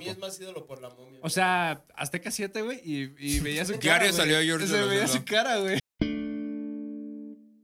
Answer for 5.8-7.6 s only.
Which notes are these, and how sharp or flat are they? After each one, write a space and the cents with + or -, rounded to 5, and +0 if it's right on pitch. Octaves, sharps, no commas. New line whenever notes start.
A3 +0 D4 -5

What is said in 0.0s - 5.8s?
mí es más ídolo por la momia. O sea, Azteca 7, güey, y, y veía su cara. Diario güey. salió George Se la veía Selva. su cara, güey.